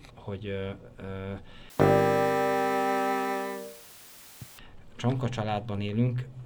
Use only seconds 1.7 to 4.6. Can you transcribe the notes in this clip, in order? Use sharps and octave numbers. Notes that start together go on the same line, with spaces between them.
G1 G3 C4 A#4 D5